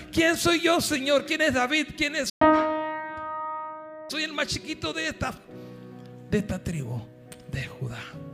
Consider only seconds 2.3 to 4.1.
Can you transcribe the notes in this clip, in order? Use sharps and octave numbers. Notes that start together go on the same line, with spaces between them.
D#4